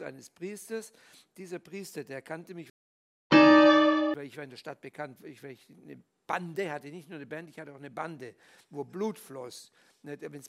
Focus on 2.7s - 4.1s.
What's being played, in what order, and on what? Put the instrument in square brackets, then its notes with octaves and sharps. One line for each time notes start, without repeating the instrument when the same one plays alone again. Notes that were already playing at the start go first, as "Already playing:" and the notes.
[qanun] D#4 G#5 A5 [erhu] D5